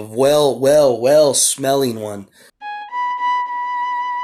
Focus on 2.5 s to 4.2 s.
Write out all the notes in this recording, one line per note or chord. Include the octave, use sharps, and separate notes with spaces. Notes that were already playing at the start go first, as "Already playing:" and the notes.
G#5
B5
B5
B5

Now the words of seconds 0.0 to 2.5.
well well well smelling one